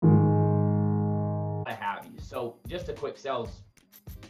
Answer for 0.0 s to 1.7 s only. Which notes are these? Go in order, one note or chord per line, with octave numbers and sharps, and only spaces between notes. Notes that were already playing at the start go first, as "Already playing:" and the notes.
G#2 D#3 G#3